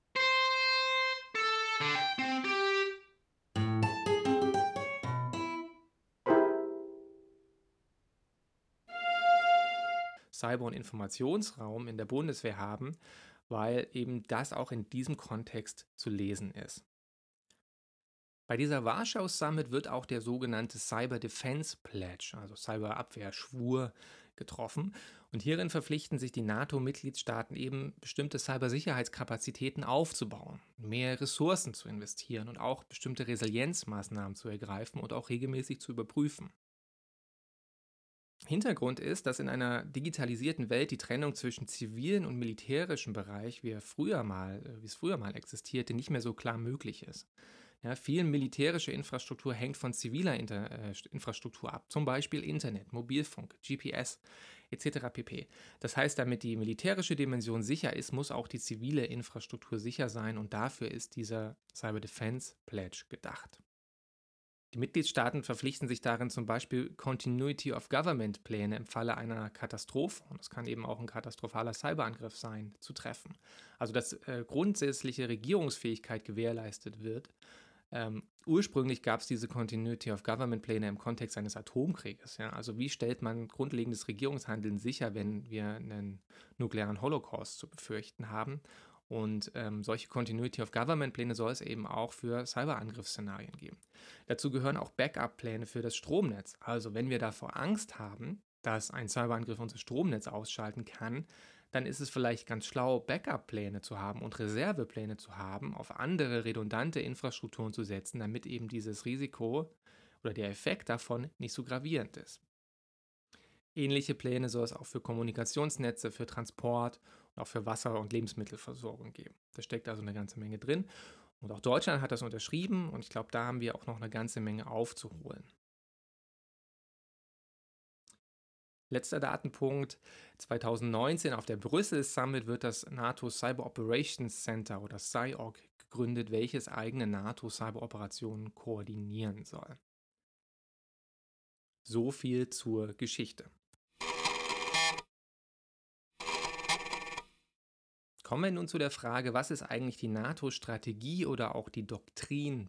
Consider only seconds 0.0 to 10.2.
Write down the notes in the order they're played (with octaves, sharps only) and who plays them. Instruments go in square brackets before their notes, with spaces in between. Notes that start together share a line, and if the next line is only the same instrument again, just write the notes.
[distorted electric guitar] C5
A4
D3
G5
C4
G4
[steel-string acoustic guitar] A2
A5
G#4
C4
G4
G5
C#5
B2
E4
[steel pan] E4 G4 G#4 A#4 C5 B5
[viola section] F5